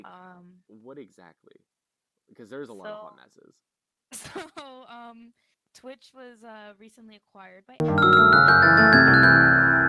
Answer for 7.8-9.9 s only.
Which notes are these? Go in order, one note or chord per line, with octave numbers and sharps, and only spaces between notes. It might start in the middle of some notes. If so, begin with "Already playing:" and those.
Already playing: D#3 A#3
G2
F6
F#3 E6
F6
A3 E6
C#3 F#6
F#2 G6
E3 A6
A3 A6
C3 G#6
C2
F#6
E3 G6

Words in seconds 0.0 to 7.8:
Um what exactly? Because there's a lot of hot messes. so um Twitch was uh recently acquired by